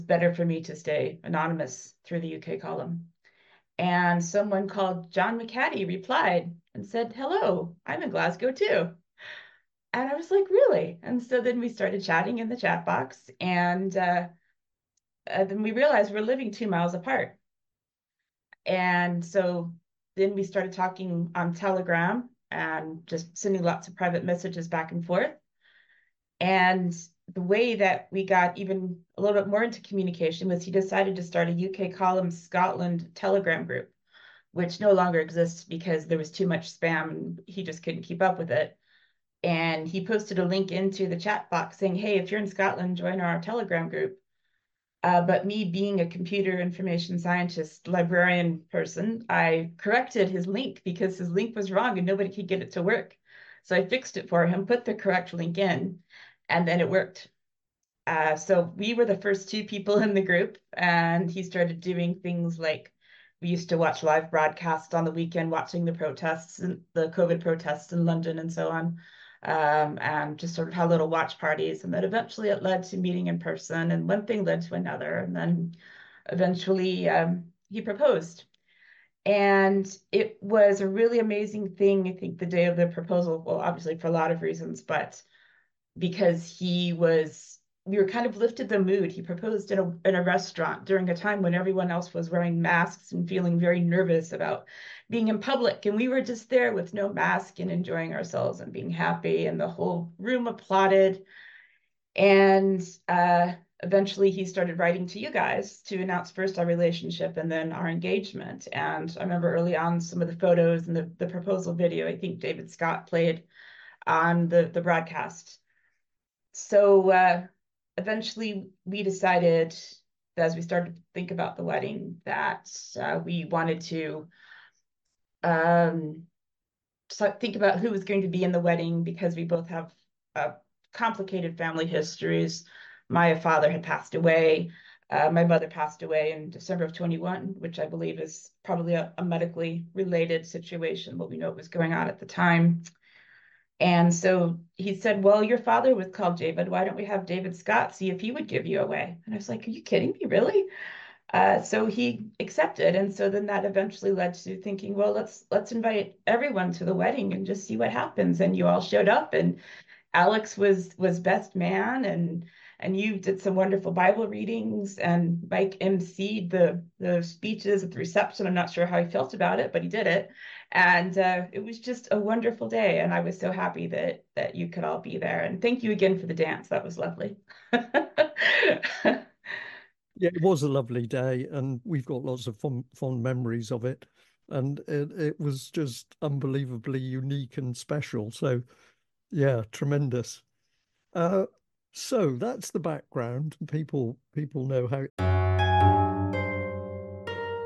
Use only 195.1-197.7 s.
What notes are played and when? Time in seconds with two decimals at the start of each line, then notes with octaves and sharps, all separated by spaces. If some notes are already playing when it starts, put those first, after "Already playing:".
195.18 F#2
195.59 G#5
195.80 G2
196.33 C5
197.27 A#4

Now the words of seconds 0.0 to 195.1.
better for me to stay anonymous through the UK column. And someone called John McAdie replied and said, Hello, I'm in Glasgow too. And I was like, Really? And so then we started chatting in the chat box. And uh, uh, then we realized we're living two miles apart. And so then we started talking on Telegram and just sending lots of private messages back and forth. And the way that we got even a little bit more into communication was he decided to start a UK column Scotland Telegram group, which no longer exists because there was too much spam and he just couldn't keep up with it. And he posted a link into the chat box saying, Hey, if you're in Scotland, join our Telegram group. Uh, but me being a computer information scientist, librarian person, I corrected his link because his link was wrong and nobody could get it to work. So I fixed it for him, put the correct link in, and then it worked. Uh, so we were the first two people in the group, and he started doing things like we used to watch live broadcasts on the weekend, watching the protests and the COVID protests in London and so on um, and just sort of had little watch parties. And then eventually it led to meeting in person, and one thing led to another. And then eventually um, he proposed. And it was a really amazing thing, I think, the day of the proposal. Well, obviously, for a lot of reasons, but because he was we were kind of lifted the mood. He proposed in a in a restaurant during a time when everyone else was wearing masks and feeling very nervous about being in public. And we were just there with no mask and enjoying ourselves and being happy. And the whole room applauded. And uh, eventually he started writing to you guys to announce first our relationship and then our engagement. And I remember early on some of the photos and the, the proposal video, I think David Scott played on the, the broadcast. So uh, eventually we decided as we started to think about the wedding that uh, we wanted to um, think about who was going to be in the wedding because we both have uh, complicated family histories. My father had passed away. Uh, my mother passed away in December of 21, which I believe is probably a, a medically related situation, but we know what was going on at the time. And so he said, Well, your father was called David. Why don't we have David Scott see if he would give you away? And I was like, Are you kidding me? Really? Uh, so he accepted. And so then that eventually led to thinking, well, let's let's invite everyone to the wedding and just see what happens. And you all showed up and Alex was was best man and and you did some wonderful Bible readings and Mike emceed the the speeches at the reception. I'm not sure how he felt about it, but he did it, and uh, it was just a wonderful day. And I was so happy that that you could all be there. And thank you again for the dance. That was lovely. yeah, it was a lovely day, and we've got lots of fond, fond memories of it. And it, it was just unbelievably unique and special. So yeah, tremendous. Uh, so that's the background. People people know how